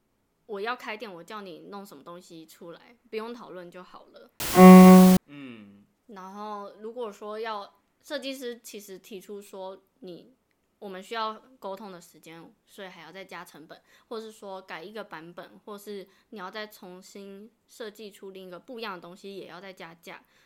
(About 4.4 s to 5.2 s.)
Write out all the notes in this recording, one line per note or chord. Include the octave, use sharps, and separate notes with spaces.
F#3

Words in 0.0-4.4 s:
我要开店，我叫你弄什么东西出来，不用讨论就好了。